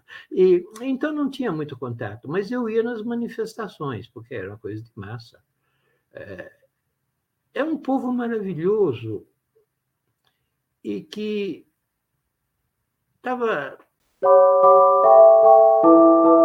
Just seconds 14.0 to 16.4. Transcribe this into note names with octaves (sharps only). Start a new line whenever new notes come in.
G4 C#5 F#5 B5 D6
G4 C#5 F#5 B5 D6
A4 E5 G5 C#6
A4 E5 G5 C#6
E4 B4 E5 A5 D6
E4 B4 E5 A5 D6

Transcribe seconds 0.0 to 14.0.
E, então não tinha muito contato, mas eu ia nas manifestações, porque era uma coisa de massa. É, é um povo maravilhoso e que estava.